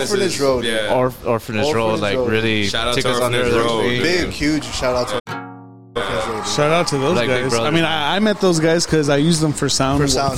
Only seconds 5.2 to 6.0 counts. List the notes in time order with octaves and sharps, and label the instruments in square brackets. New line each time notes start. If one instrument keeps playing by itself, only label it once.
[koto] A#2 F#3 A#3 C#4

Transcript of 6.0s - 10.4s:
Orphanage Road. dude. shout out to those Like guys. I mean, I, I met those guys because I used them for sound For sound,